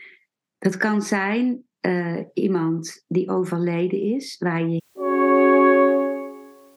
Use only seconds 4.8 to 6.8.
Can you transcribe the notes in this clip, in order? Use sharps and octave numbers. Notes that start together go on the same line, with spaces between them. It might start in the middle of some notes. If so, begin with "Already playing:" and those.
C#4 F#4 G#4 C#5